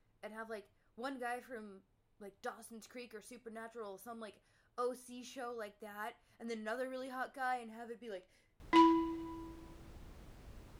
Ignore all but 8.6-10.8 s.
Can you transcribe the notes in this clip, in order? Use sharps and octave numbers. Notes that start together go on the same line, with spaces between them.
E4 B5